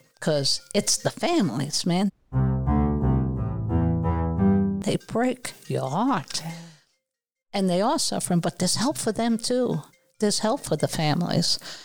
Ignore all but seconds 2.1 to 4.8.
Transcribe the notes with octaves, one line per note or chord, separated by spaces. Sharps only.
C2 C3
D2 D3
C2 C3
A1 A2
E2 E3
E2 E3
G2 G3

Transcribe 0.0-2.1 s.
Because it's the families, man.